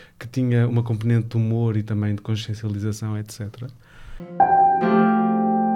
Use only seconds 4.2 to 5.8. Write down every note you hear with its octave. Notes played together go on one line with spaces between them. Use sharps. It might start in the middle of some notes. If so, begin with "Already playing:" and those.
Already playing: F3
G5
F3 A3 D4 G4 F5